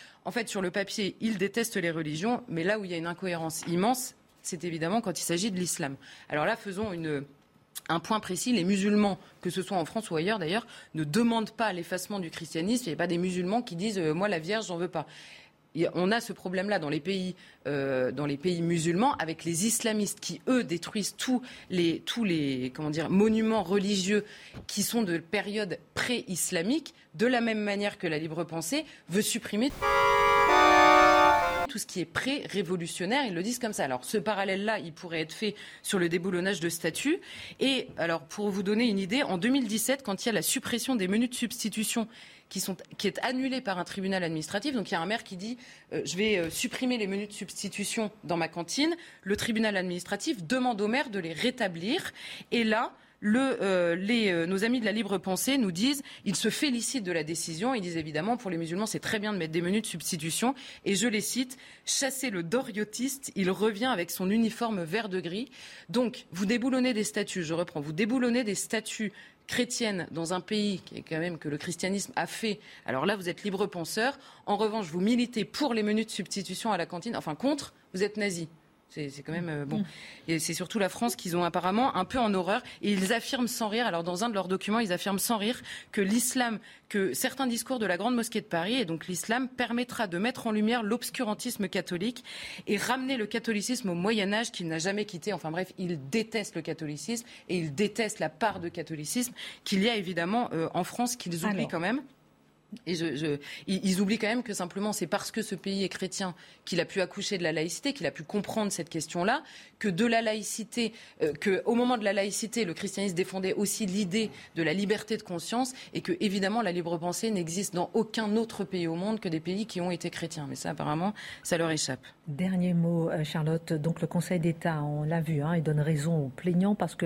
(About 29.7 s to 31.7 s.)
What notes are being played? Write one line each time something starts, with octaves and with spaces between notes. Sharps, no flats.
G#4 A#4 C#5 B5 D6
D#4 F#4 D5 F5 A5 D#6
C5 F5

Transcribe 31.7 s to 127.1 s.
tout ce qui est pré-révolutionnaire. Ils le disent comme ça. Alors ce parallèle-là, il pourrait être fait sur le déboulonnage de statuts. Et alors pour vous donner une idée, en 2017, quand il y a la suppression des menus de substitution qui, est annulé par un tribunal administratif. Donc il y a un maire qui dit euh, je vais euh, supprimer les menus de substitution dans ma cantine. Le tribunal administratif demande au maire de les rétablir. Et là, le, euh, les, nos amis de la libre pensée nous disent, ils se félicitent de la décision. Ils disent évidemment, pour les musulmans, c'est très bien de mettre des menus de substitution. Et je les cite, chasser le doriotiste, il revient avec son uniforme vert de gris. Donc, vous déboulonnez des statuts, je reprends, vous déboulonnez des statuts chrétienne dans un pays qui est quand même que le christianisme a fait, alors là, vous êtes libre penseur. En revanche, vous militez pour les menus de substitution à la cantine, enfin contre, vous êtes nazi. C'est quand même euh, bon. Mm. Et c'est surtout la France qu'ils ont apparemment un peu en horreur. Et ils affirment sans rire, alors dans un de leurs documents, ils affirment sans rire que l'islam, que certains discours de la Grande Mosquée de Paris, et donc l'islam, permettra de mettre en lumière l'obscurantisme catholique et ramener le catholicisme au Moyen Âge qu'il n'a jamais quitté. Enfin bref, ils détestent le catholicisme et ils détestent la part de catholicisme qu'il y a évidemment euh, en France qu'ils oublient quand même. Ils, oublient quand même que simplement c'est parce que ce pays est chrétien qu'il a pu accoucher de la laïcité, qu'il a pu comprendre cette question-là, que de la laïcité, euh, que au moment de la laïcité, le christianisme défendait aussi l'idée de la liberté de conscience et que évidemment la libre pensée n'existe dans aucun autre pays au monde que des pays qui ont été chrétiens. Mais ça apparemment, ça leur échappe. Dernier mot, euh, Charlotte. Donc le Conseil d'État, on l'a vu, hein, il donne raison aux plaignants parce que